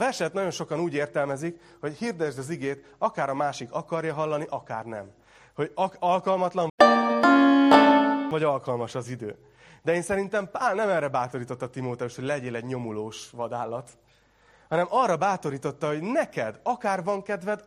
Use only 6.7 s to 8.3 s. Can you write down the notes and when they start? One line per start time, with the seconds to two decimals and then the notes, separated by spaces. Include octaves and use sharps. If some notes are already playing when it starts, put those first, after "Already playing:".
6.80 A#3 D5 G5
7.23 C#4 F4
7.71 A3 D4 A4